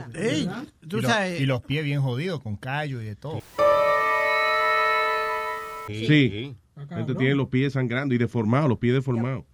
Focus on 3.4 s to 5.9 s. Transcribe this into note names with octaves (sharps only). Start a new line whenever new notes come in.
A4 D5 D#5 B5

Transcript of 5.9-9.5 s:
Sí. Gente tiene los pies sangrando y deformados, los pies deformados.